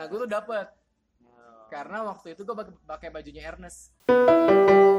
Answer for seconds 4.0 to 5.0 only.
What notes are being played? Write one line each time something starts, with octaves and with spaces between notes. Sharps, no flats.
B3
E4
G3
G3